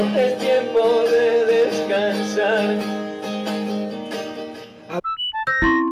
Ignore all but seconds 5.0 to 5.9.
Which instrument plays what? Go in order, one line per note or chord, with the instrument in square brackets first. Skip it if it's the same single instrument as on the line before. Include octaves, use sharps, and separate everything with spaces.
[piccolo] E6
F#7
A5
[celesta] C5 E6 G6 [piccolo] A#6
[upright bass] C4 C#4 [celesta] E4 C6 C#6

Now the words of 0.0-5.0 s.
es tiempo de descansar. A